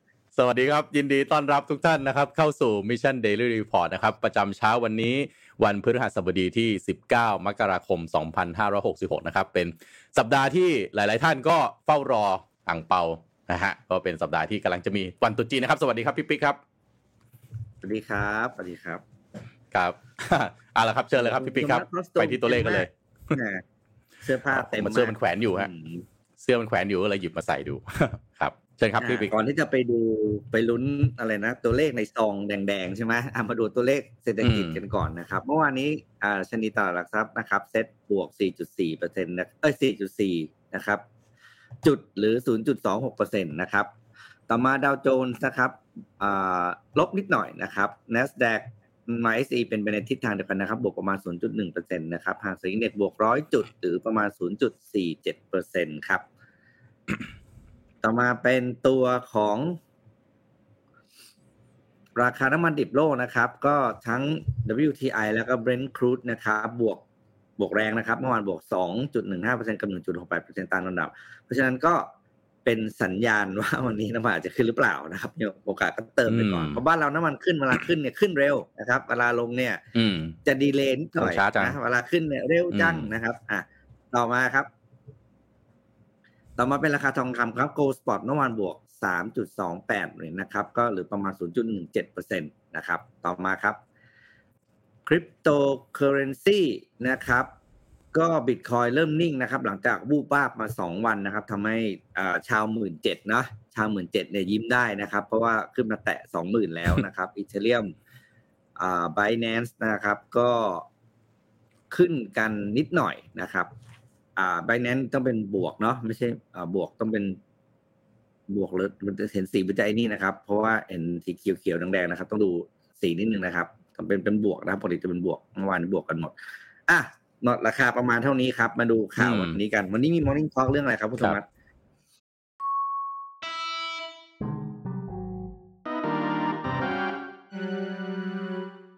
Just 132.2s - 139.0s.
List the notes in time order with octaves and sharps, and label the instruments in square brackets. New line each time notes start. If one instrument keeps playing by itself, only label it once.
[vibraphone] C#6
[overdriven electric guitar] E4
[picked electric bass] B2 D3 D#3 G#3
C3 F#3 G3
G#1 F#3
[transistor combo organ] B3 D#4 E4 D#5
D#3 G3 A#3 D4 F4 A#4
E2 G2 C3 C4 D5 A#5
G3 C#4 F#4 F5 G5
[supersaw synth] F#3 G3 F#6